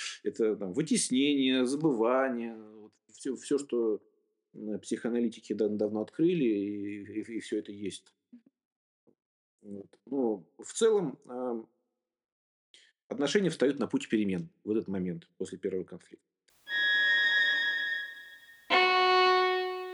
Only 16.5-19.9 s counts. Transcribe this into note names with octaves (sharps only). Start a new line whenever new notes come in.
G#6 A#6
F#4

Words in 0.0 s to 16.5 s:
Это там, вытеснение, забывание, вот, все, все, что психоаналитики давно открыли, и, и, и все это есть. Вот. Но в целом э, отношения встают на путь перемен в этот момент после первого конфликта.